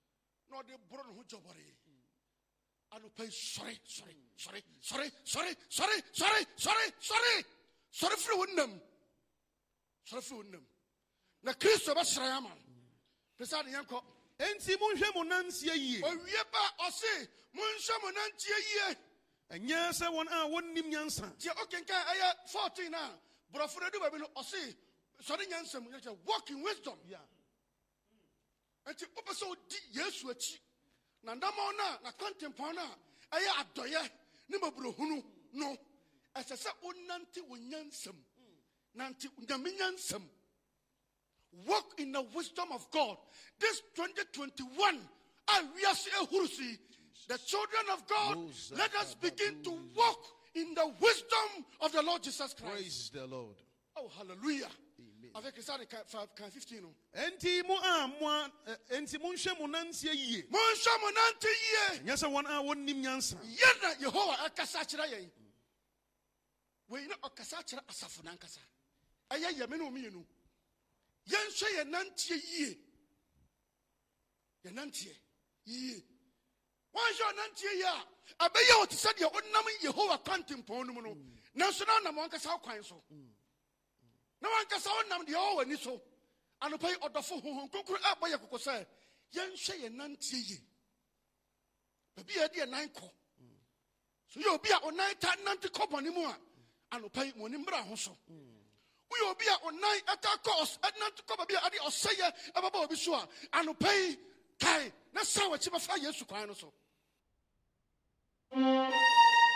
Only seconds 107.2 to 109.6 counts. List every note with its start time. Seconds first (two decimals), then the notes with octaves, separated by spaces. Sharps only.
108.54 C4
108.91 A#5